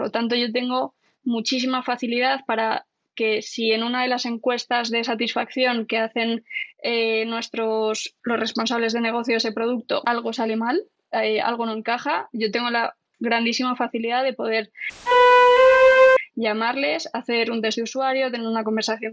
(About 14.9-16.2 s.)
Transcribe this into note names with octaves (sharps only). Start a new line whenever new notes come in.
B4
C5